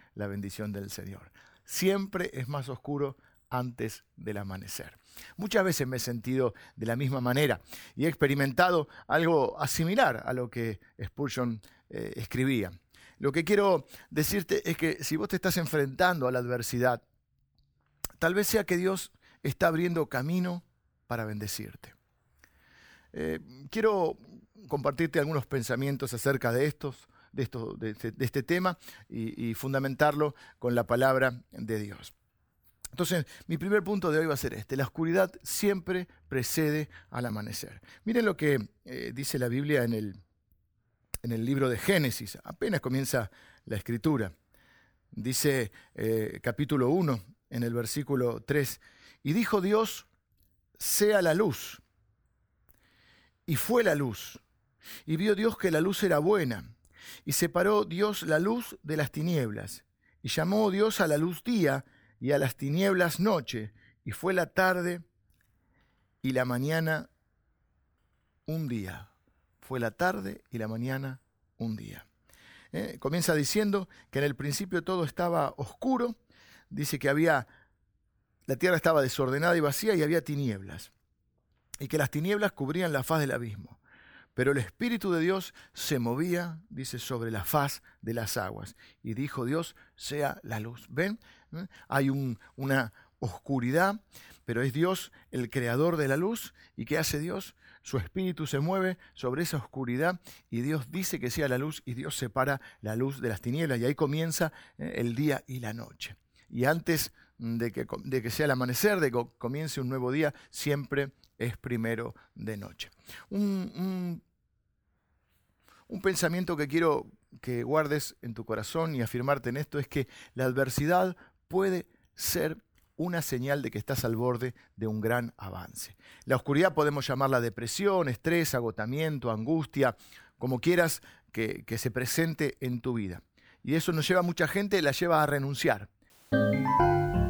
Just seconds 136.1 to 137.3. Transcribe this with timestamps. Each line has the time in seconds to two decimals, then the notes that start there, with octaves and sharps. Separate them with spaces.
136.32 A2 G#3 C4 D5 G6
136.53 C#3 C7
136.65 A5 B5
136.79 G1 D3 F4 F5 G5 F#6
137.14 C2 G#2 F3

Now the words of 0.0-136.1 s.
la bendición del Señor. Siempre es más oscuro antes del amanecer. Muchas veces me he sentido de la misma manera y he experimentado algo similar a lo que Spurgeon eh, escribía. Lo que quiero decirte es que si vos te estás enfrentando a la adversidad, tal vez sea que Dios está abriendo camino para bendecirte. Eh, quiero compartirte algunos pensamientos acerca de estos, de, esto, de, este, este tema y fundamentarlo con la palabra de Dios. Entonces, mi primer punto de hoy va a ser este. La oscuridad siempre precede al amanecer. Miren lo que eh, dice la Biblia en el, en el libro de Génesis. Apenas comienza la escritura. Dice eh, capítulo 1, en el versículo 3. Y dijo Dios, sea la luz. Y fue la luz. Y vio Dios que la luz era buena. Y separó Dios la luz de las tinieblas. Y llamó Dios a la luz día y a las tinieblas noche, y fue la tarde y la mañana un día. Fue la tarde y la mañana un día. Eh, comienza diciendo que en el principio todo estaba oscuro, dice que había, la tierra estaba desordenada y vacía y había tinieblas, y que las tinieblas cubrían la faz del abismo. Pero el Espíritu de Dios se movía, dice, sobre la faz de las aguas. Y dijo Dios, sea la luz. ¿Ven? ¿Eh? Hay una oscuridad, pero es Dios el creador de la luz. ¿Y qué hace Dios? Su Espíritu se mueve sobre esa oscuridad y Dios dice que sea la luz y Dios separa la luz de las tinieblas. Y ahí comienza ¿eh? el día y la noche. Y antes de que, de que sea el amanecer, de que comience un nuevo día, siempre es primero de noche. un, un pensamiento que quiero que guardes en tu corazón y afirmarte en esto es que la adversidad puede ser una señal de que estás al borde de un gran avance. La oscuridad podemos llamarla depresión, estrés, agotamiento, angustia, como quieras que, se presente en tu vida. Y eso nos lleva a mucha gente, la lleva a renunciar.